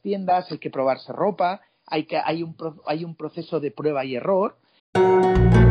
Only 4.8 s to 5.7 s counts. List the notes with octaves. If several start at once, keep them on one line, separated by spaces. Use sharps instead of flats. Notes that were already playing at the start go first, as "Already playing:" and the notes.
F#3 F#5
F#4
A#1
E3 A3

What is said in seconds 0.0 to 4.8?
tiendas, hay que probarse ropa, hay, que, hay, un, hay un proceso de prueba y error,